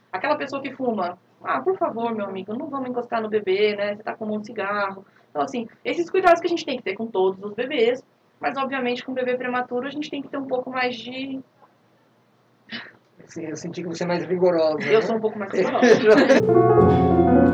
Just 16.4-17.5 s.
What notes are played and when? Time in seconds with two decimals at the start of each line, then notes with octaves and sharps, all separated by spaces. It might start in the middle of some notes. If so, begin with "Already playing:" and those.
Already playing: B2 F#3 G#4 A4
16.49 F4
16.55 F#4
16.69 G#4
16.77 F2 C#3 F#3 F#4
17.11 F4
17.27 B3
17.35 C#4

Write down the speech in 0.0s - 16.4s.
Aquela pessoa que fuma, ah, por favor, meu amigo, não vamos encostar no bebê, né? Você tá com um cigarro. Então, assim, esses cuidados que a gente tem que ter com todos os bebês, mas obviamente com o bebê prematuro a gente tem que ter um pouco mais de. Sim, eu senti que você é mais rigorosa. Eu né? sou um pouco mais rigorosa.